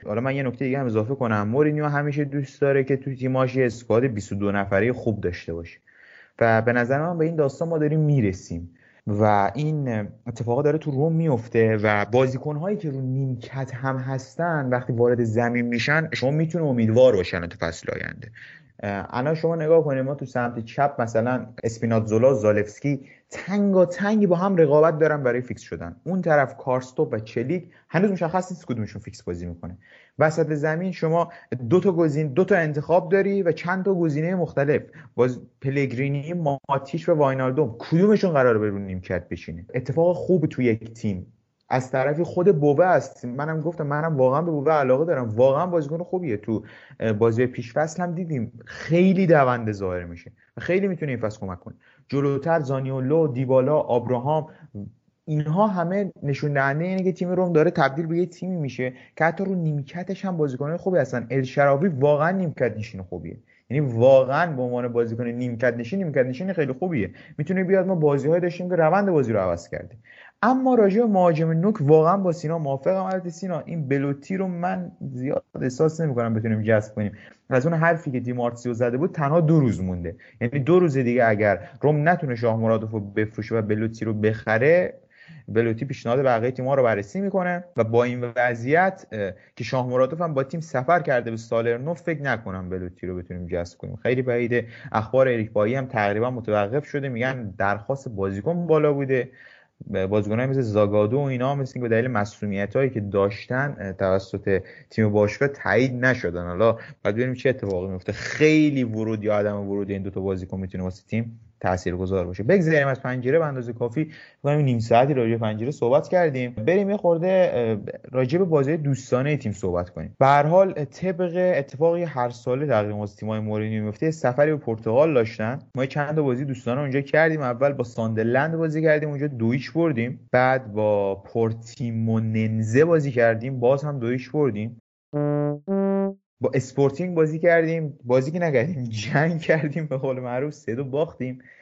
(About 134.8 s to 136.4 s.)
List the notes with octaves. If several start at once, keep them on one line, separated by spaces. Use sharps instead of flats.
D3
G3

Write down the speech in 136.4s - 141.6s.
با اسپورتینگ بازی کردیم. بازی که نکردیم جنگ کردیم. به قول معروف سه دو باختیم.